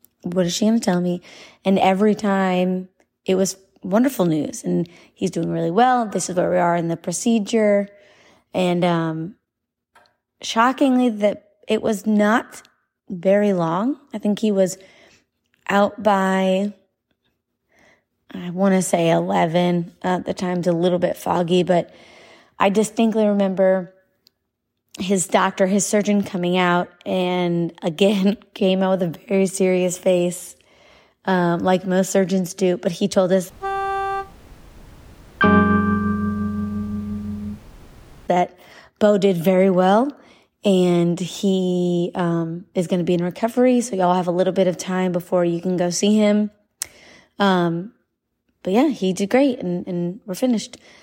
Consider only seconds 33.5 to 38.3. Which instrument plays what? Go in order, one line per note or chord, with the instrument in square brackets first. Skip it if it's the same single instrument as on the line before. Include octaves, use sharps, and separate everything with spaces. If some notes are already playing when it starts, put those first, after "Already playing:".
[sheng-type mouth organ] G4
[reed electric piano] F#2 G#3 D6 G6